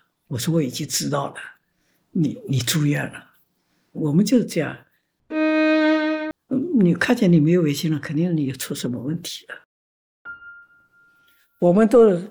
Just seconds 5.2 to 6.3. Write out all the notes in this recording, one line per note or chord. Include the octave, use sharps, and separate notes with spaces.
D#4